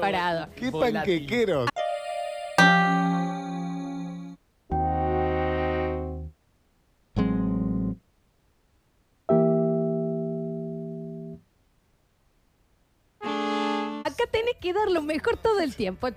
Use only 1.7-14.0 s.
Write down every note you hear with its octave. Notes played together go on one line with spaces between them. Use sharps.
D5 D#5 F5
F3 C#4 G4
D#2 C4 D#4 F#4 G5
A1 F#3 G#3 C4
E3 A#3 G4 E5
A3 D4 G#4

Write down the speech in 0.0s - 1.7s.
Parado. qué Volátil. panquequeros.